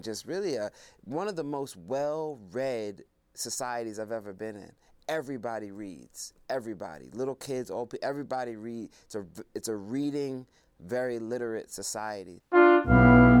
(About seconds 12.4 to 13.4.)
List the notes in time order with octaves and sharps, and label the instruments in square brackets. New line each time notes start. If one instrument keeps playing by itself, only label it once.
[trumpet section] D4 F4
[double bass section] B1 B3 [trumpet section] E4 G4 F5